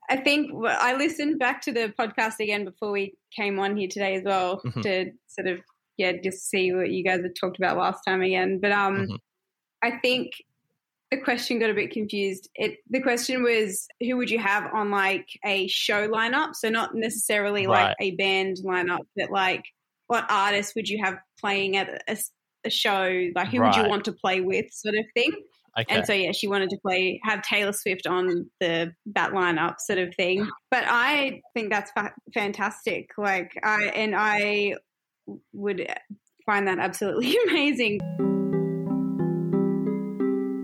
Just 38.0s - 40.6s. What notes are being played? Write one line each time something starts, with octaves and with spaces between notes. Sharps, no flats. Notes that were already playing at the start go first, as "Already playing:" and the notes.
Already playing: E3 G3 C#5
G3 C4 G4
E3 G4
G3 C4
E3 F4
G3 C4 G4
G3 G#4
C4 G4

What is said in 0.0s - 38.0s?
I think well, I listened back to the podcast again before we came on here today as well Mhm. to sort of yeah just see what you guys had talked about last time again. But um, Mhm. I think the question got a bit confused. It the question was who would you have on like a show lineup? So not necessarily Right. like a band lineup, but like what artists would you have playing at a, a show? Like who would you want to play with, sort of thing. Okay. And so yeah, she wanted to play have Taylor Swift on the that lineup sort of thing. But I think that's fa- fantastic. Like I and I would find that absolutely amazing.